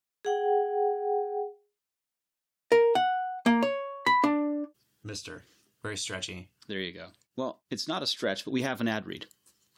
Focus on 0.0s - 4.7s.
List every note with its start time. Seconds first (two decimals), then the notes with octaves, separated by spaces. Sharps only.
0.25 G#4 F#5 G5
2.72 A#4
2.95 F#5
3.46 A#3
3.63 C#5
4.06 B5
4.24 D4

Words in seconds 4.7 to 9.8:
Mister. Very stretchy. There you go. Well, it's not a stretch, but we have an ad read.